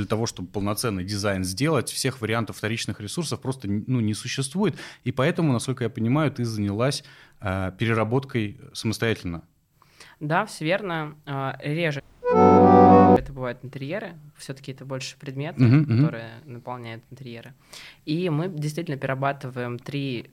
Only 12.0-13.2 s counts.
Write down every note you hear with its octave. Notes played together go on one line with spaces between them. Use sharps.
B4
G2 F#3 B3 A4
G4
F#4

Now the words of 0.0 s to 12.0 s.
того, чтобы полноценный дизайн сделать, всех вариантов вторичных ресурсов просто ну, не существует. И поэтому, насколько я понимаю, ты занялась э, переработкой самостоятельно. Да, все верно. А, реже